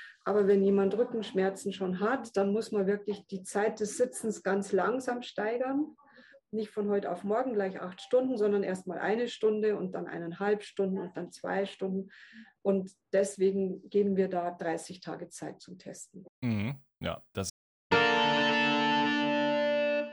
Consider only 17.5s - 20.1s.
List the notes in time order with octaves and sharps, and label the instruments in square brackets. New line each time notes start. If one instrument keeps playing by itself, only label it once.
[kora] A#3 A#4 [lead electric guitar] D4 A4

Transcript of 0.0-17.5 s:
Aber wenn jemand Rückenschmerzen schon hat, dann muss man wirklich die Zeit des Sitzens ganz langsam steigern. Nicht von heute auf morgen gleich acht Stunden, sondern erst mal eine Stunde und dann eineinhalb Stunden und dann zwei Stunden. Und deswegen geben wir da 30 Tage Zeit zum Testen. Mhm. Ja, das